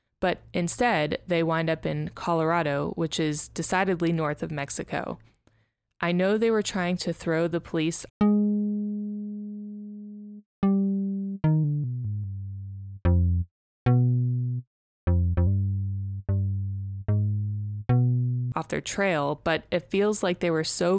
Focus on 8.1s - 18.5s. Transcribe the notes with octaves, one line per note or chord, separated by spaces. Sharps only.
G#3
G3
D#3
D3
B2
G#2
G2
F2
B2
F2
F2
G2
G2
G#2
B2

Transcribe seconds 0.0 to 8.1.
but instead they wind up in Colorado, which is decidedly north of Mexico. I know they were trying to throw the police